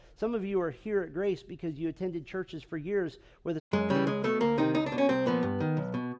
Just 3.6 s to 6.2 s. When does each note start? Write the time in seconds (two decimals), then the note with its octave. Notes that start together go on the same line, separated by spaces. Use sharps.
3.73 F#2 G#3
3.90 C#3 E3 G3
4.07 C#2 G#3
4.24 B2 A3
4.41 D2 A#3
4.58 C3 D#3 D#4
4.75 C#2 D#4
4.86 D4
4.92 B2
4.98 C#4
5.09 C2 C4
5.26 A#2 F3 B3
5.43 G2
5.60 D#3
5.77 B1
5.94 B2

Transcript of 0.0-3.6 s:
Some of you are here at Grace because you attended churches for years where the